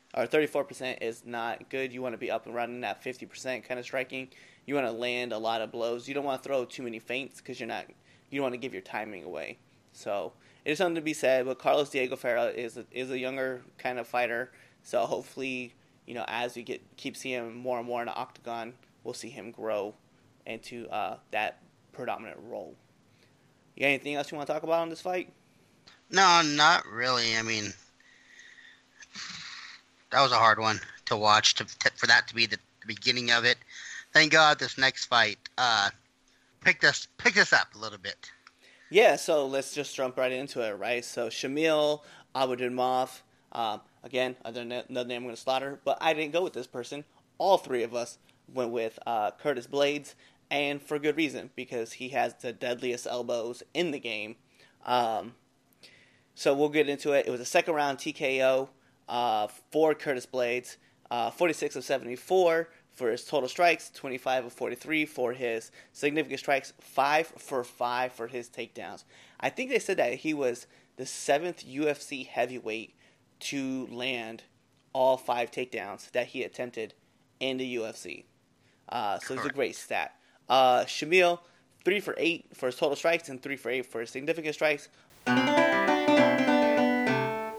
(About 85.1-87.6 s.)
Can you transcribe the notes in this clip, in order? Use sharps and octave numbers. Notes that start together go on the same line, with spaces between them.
B2 B3
C4
D4
C4 E4
G3
D4 F#4
D4
B2 C4 E4
C4
B3 D4
A3
B3
C3 A3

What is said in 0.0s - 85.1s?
or thirty-four percent is not good. You want to be up and running that fifty percent kind of striking. You want to land a lot of blows. You don't want to throw too many feints because you're not. You don't want to give your timing away. So it is something to be said. But Carlos Diego Ferreira is a, is a younger kind of fighter. So hopefully, you know, as we get keep seeing him more and more in the octagon, we'll see him grow into uh, that predominant role. You got anything else you want to talk about on this fight? No, not really. I mean, that was a hard one to watch. To, to for that to be the, the, beginning of it. Thank God this next fight uh, picked us picked us up a little bit. Yeah, so let's just jump right into it, right? So Shamil Abudimov, um, again, another name I'm going to slaughter, but I didn't go with this person. All three of us went with uh, Curtis Blaydes, and for good reason because he has the deadliest elbows in the game. Um, so we'll get into it. It was a second round TKO uh, for Curtis Blaydes, uh, 46 of 74 for his total strikes, 25 of 43 for his significant strikes, 5 for 5 for his takedowns. I think they said that he was the seventh UFC heavyweight to land all five takedowns that he attempted in the UFC. Uh, so it's a great stat. Uh, Shamil, 3 for 8 for his total strikes and 3 for 8 for his significant strikes.